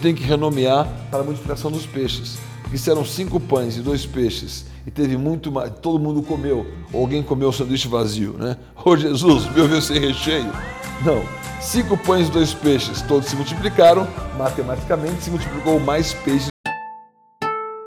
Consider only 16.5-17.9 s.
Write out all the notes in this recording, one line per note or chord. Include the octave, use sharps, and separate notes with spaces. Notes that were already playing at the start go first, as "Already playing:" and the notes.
A5
A4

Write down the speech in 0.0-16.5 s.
tenho que renomear para a multiplicação dos peixes porque eram cinco pães e dois peixes e teve muito mais, todo mundo comeu, ou alguém comeu o sanduíche vazio, né? Ô oh, Jesus, meu veio sem recheio. Não, cinco pães e dois peixes, todos se multiplicaram, matematicamente se multiplicou mais peixes